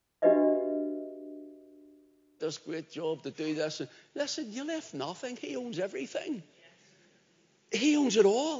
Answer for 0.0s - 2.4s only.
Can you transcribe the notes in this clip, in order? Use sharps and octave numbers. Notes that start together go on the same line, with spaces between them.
D4 F#4 G4 B4 D#5 E5